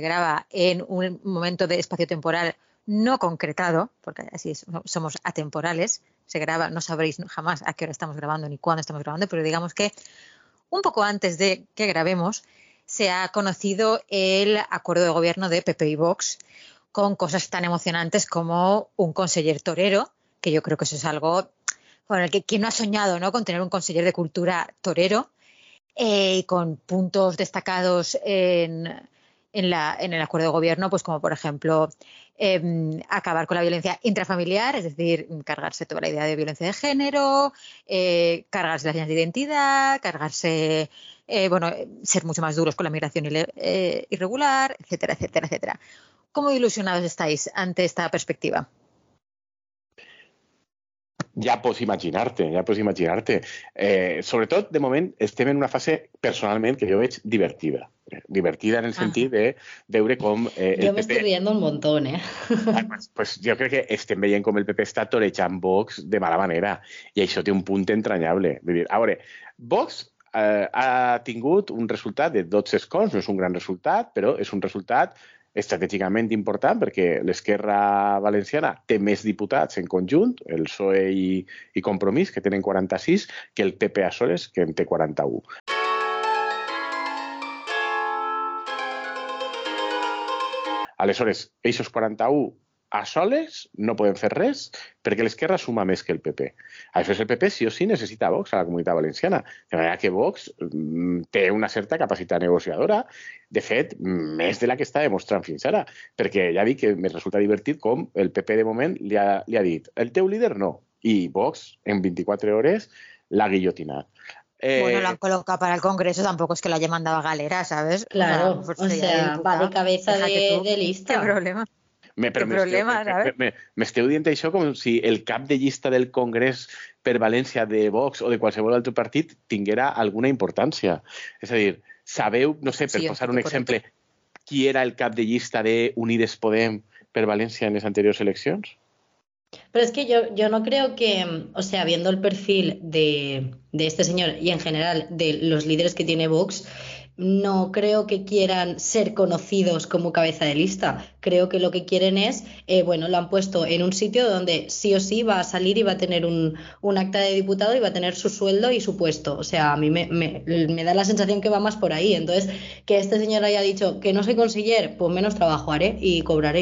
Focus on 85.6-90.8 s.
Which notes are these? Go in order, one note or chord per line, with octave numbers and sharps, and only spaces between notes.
A3 C#4 F#4 A4
A#5
G#5
A5
G#5
A#5
A#3 C#4 E4 C6
C6
A5
A#5
D6
C#4 F4 A4
A3 C4 G#4 G#5
G5
F5
F#5
C5
C5
C5
A#4
A#3 D#4 G#4 C5
C5
B4
A#4
C5
C5
C5
A#3 D#4 G#4